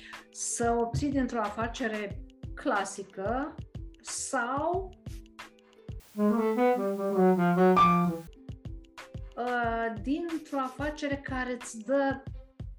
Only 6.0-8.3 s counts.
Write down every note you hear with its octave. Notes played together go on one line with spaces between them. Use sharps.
G#3
A#3
A3
B3
G3
G3
G3
F#3
F3
F#3
F3 D6
E3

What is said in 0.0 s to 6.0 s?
Să obții dintr-o afacere clasică sau